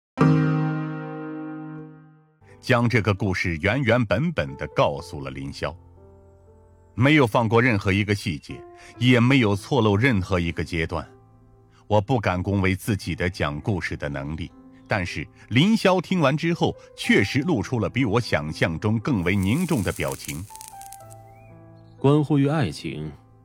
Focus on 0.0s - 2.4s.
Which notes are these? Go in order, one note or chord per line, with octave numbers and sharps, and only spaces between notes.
D#3 C4